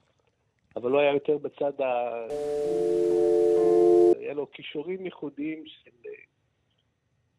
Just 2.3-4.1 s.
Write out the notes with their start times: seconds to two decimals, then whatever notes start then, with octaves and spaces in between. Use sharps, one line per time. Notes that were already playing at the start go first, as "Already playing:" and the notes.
Already playing: D3
2.64 F3
3.10 D3
3.56 F3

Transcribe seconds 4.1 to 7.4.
היה לו כישורים ייחודיים של...